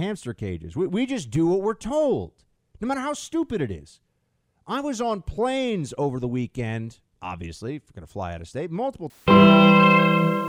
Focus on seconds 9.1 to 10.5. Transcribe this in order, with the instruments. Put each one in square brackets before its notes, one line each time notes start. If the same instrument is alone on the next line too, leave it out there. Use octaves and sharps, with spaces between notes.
[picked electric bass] E3 [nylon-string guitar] G3 E4 [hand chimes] B4 C6 [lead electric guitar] C5